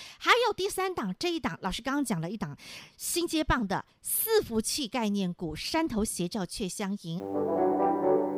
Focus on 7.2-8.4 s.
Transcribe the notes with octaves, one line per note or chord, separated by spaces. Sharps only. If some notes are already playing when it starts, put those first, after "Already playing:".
Already playing: G2
B2 D3
E3
D3 F#3
E3 G3
D3 F#3